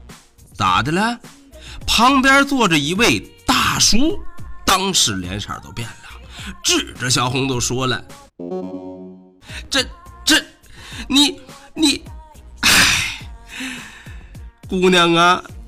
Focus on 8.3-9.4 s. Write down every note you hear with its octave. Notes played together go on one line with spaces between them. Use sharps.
F2
F#3
F#2
F#2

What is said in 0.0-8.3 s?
咋的了？旁边坐着一位大叔当时脸色都变了，指着小红都说了